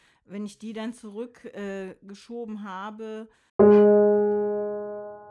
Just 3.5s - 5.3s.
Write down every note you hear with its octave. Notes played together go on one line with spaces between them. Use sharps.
G#3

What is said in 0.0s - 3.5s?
wenn ich die dann zurückgeschoben äh, habe,